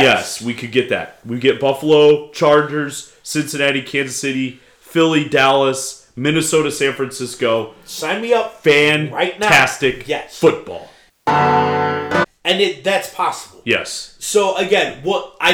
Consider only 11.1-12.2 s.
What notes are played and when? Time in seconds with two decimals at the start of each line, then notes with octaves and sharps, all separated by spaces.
11.27 F#2 D3 B3 A5
12.11 G2 F3 B4 D5